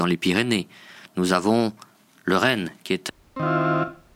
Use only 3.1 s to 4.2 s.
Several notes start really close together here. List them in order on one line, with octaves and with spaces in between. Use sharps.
C4 D#3 F4 E4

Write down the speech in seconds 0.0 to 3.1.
dans les Pyrénées. Nous avons le renne, qui est